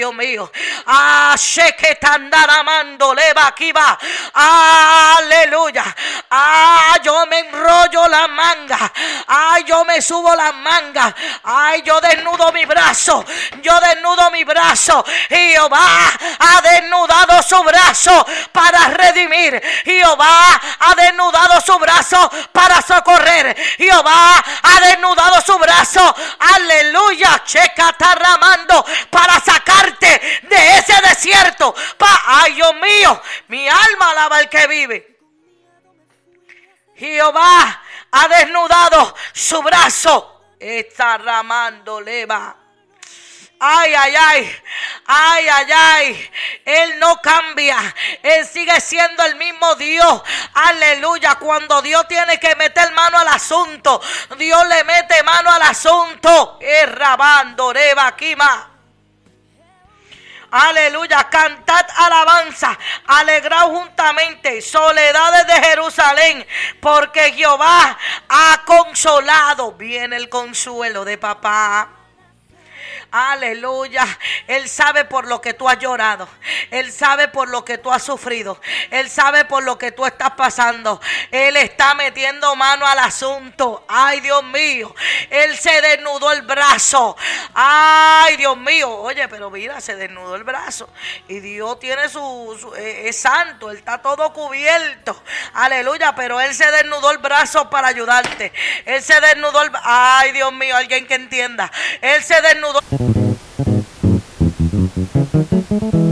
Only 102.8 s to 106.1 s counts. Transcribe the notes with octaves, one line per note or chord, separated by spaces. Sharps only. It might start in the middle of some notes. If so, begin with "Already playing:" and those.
C#3
B2
A2
G#2 B2
C#3
G#2 B2
F#2 A2
E2 G#2
E2
G#2
F#2
F#2
C#3 E3
D#3 F#3
F#3 A3
G#3
A3
E3 G#3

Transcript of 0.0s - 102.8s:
Dios mío. Ah, que te amando. Leva aquí va. Aleluya. Ah, yo me enrollo las mangas. Ay, yo me subo las mangas. Ay, yo desnudo mi brazo. Yo desnudo mi brazo. Jehová ha desnudado su brazo para redimir Jehová ha desnudado su brazo para socorrer. Jehová ha desnudado su brazo. Aleluya. Checa ramando para sacarte de ese desierto. Pa, ay Dios mío, mi alma alaba al que vive. Jehová ha desnudado su brazo. Está ramando leva. Ay, ay, ay, ay, ay, ay. Él no cambia. Él sigue siendo el mismo Dios. Aleluya. Cuando Dios tiene que meter mano al asunto, Dios le mete mano al asunto. Errabando, reba, quima. Aleluya, cantad alabanza, alegraos juntamente, soledades de Jerusalén, porque Jehová ha consolado. Viene el consuelo de papá. Aleluya. Él sabe por lo que tú has llorado. Él sabe por lo que tú has sufrido. Él sabe por lo que tú estás pasando. Él está metiendo mano al asunto. Ay, Dios mío. Él se desnudó el brazo. Ay, Dios mío. Oye, pero mira, se desnudó el brazo. Y Dios tiene su, eh, es santo. Él está todo cubierto. Aleluya. Pero Él se desnudó el brazo para ayudarte. Él se desnudó el Ay, Dios mío. Alguien que entienda. Él se desnudó